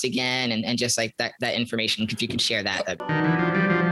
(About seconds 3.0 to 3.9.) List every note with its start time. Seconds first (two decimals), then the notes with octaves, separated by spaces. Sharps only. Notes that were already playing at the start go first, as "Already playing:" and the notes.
Already playing: F#3 B3 D4
3.09 D#3
3.24 E3
3.39 F3
3.55 G3
3.70 F3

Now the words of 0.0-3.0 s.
again and, and just like that that information. If you can share that.